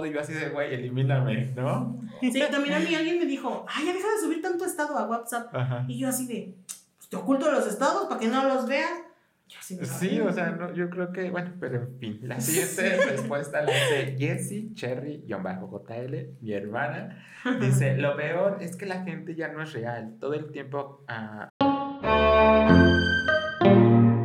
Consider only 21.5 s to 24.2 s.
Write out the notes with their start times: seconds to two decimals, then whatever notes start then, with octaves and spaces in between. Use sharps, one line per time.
21.61 C#4
22.04 D2 A3
22.69 F2 G6
23.28 D#5
23.61 A#2 C#3 G3 F4